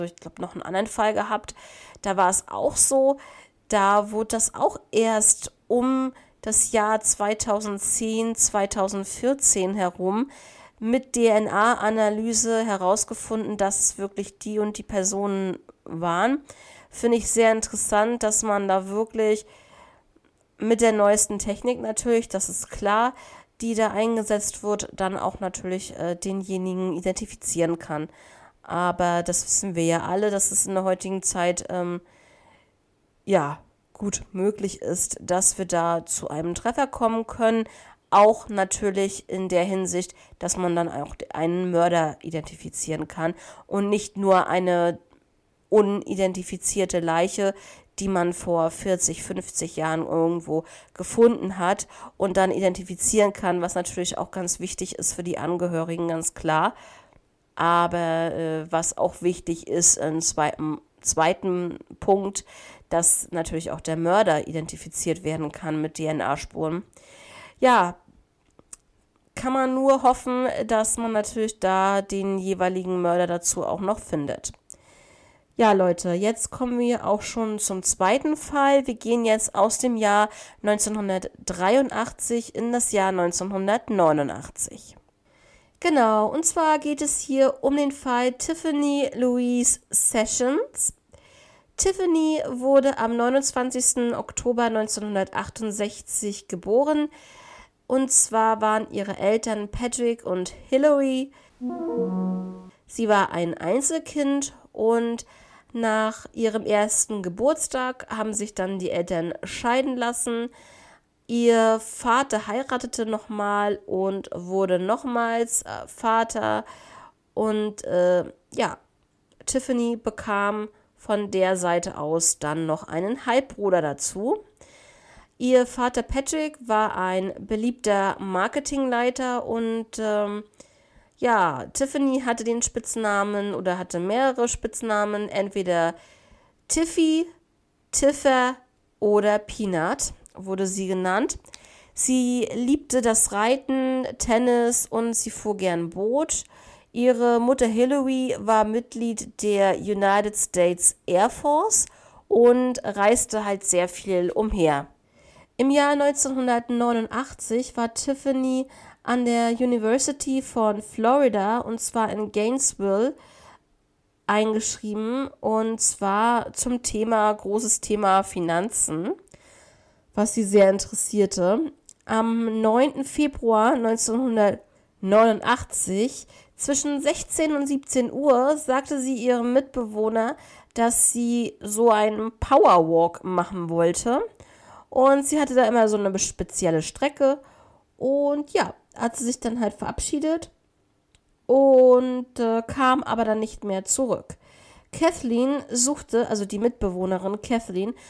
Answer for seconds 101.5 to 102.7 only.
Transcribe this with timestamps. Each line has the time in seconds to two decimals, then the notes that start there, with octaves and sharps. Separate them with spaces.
101.60 B3
101.70 F4
101.79 E4
101.88 A#4
101.97 F#3